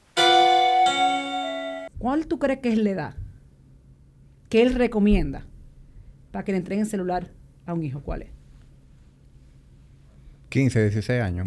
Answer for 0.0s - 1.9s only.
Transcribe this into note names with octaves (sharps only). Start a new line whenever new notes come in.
F4 B4 D5 F#5
C#4
E5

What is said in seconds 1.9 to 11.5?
¿cuál tú crees que es la edad que él recomienda para que le entreguen celular a un hijo? ¿Cuál es? 15, 16 años.